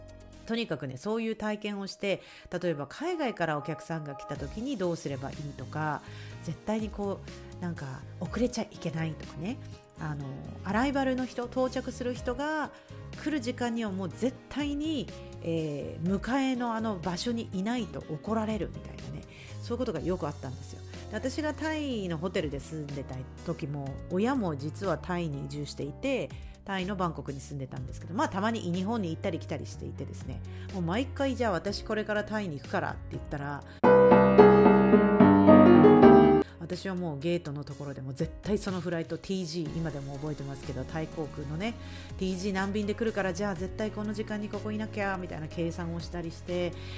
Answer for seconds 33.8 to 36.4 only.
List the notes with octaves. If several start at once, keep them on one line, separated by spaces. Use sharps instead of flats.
C2 B4
C2
C2 G#4
C2
G#3
G2
G1 D#4
F4
D#3
G#4
D2 G4